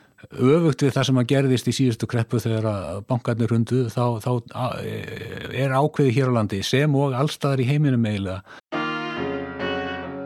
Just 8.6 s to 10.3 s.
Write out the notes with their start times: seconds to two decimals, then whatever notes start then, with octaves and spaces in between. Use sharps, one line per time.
8.72 D#3 A#3 D#4 F4
9.17 F2 C#3 F#3
9.59 F2 C#3 F#3 F#4
10.03 C#3 F#3